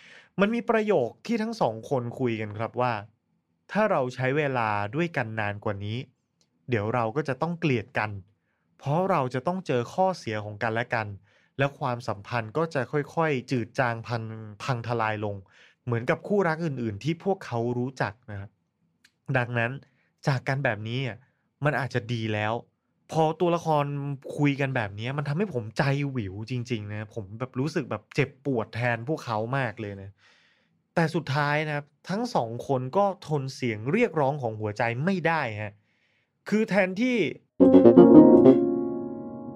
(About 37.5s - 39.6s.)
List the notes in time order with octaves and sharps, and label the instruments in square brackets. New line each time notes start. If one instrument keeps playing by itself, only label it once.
[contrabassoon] F#2 [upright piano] C4
[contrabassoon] F#2
A#2
[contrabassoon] F3 [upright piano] A#3 C#4
[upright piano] F4
[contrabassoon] D#3 [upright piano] C4 D#4
[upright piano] F#4
C#4 F4
[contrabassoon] C3